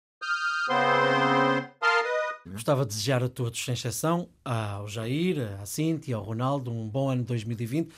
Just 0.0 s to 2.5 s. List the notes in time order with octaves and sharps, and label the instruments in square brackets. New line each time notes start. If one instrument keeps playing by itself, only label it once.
[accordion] D#6 F6 G6
C#3 B3 C4 C5 C6
A#4 F5 A5 C6 D#6 F6
B4 D#5 D#6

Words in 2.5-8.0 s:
Né? Gostava de desejar a todos, sem exceção, ao Jair, à Cíntia, ao Ronaldo, um bom ano 2020.